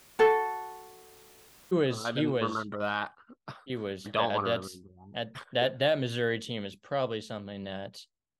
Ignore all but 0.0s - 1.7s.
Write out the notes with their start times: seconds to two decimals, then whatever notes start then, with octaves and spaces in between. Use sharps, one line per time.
0.19 F#4 A4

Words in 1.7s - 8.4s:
was. I didn't he was, remember that. He was. don't that, that. that. That Missouri team is probably something that